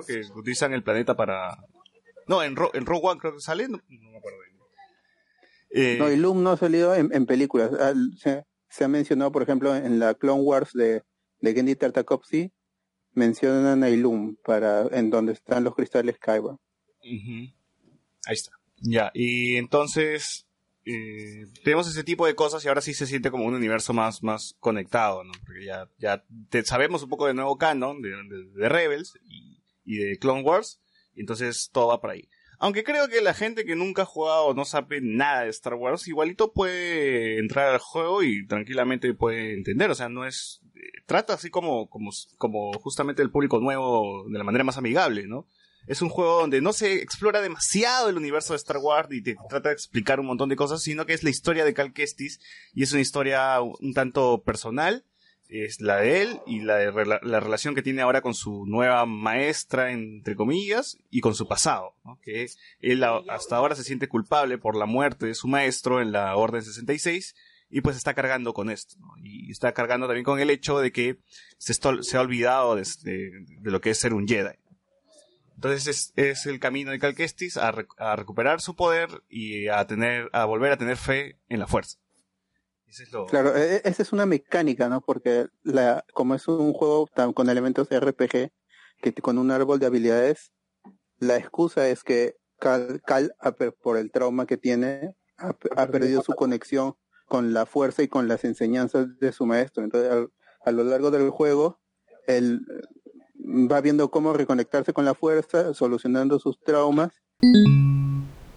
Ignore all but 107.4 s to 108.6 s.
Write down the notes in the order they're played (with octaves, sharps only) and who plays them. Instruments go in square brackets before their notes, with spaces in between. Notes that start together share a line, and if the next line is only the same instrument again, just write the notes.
[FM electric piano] B3
G#3
C#3